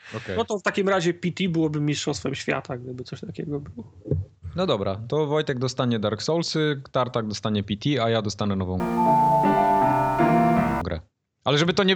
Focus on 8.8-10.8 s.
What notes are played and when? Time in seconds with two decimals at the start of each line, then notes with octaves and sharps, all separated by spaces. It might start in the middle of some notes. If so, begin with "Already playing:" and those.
Already playing: F3 A#3 E5 G5
8.97 A5
9.06 D3 E5 G5
9.31 E5 G5
9.43 G3 D4
9.56 F5 A5
9.81 C3 E5 G5
10.19 E3 A#3 F4
10.56 C2